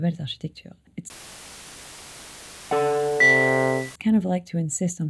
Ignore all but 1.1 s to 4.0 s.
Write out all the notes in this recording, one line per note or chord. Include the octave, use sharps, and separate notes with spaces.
A4 D5 F#5
C3 B6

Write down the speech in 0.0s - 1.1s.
belles architectures. It's